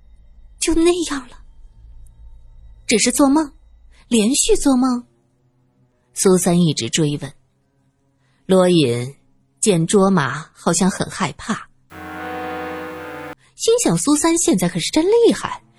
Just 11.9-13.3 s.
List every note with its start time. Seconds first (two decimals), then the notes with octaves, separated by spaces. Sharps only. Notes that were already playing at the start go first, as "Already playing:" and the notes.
Already playing: F2 D#3 F#3
12.15 B3 D#4
12.91 F2 D3 F3